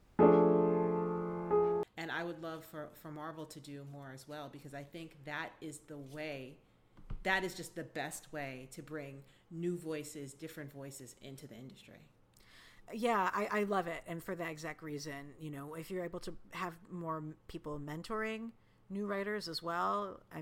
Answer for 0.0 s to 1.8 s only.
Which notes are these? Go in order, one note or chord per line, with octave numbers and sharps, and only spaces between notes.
F3 A3 D4 G#4
G#4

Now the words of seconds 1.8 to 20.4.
And I would love for, for Marvel to do more as well because I think that is the way, that is just the best way to bring new voices, different voices into the industry. Yeah, I, I love it. And for that exact reason, you know, if you're able to have more people mentoring new writers as well, I